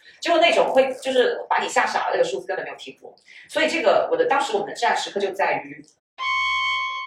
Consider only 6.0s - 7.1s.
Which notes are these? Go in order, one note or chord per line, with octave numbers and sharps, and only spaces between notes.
C6 C#6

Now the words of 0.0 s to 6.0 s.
就是那种会就是把你吓傻了，这个数字根本没有听过。所以这个我的当时我们的至暗时刻就在于